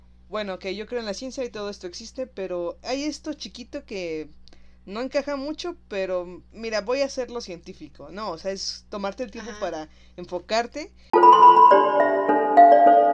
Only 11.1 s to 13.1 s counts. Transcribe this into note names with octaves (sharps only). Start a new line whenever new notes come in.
F4 A4 C5 A5
B5
C6
B5
B5
D4 G4 C5 D5
E5
D4 A4 C5
F5
D5
D4 A4 C5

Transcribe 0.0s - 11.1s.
bueno, que yo creo en la ciencia y todo esto existe, pero hay esto chiquito que no encaja mucho, pero mira, voy a hacerlo científico. No, o sea, es tomarte el tiempo Ajá. para enfocarte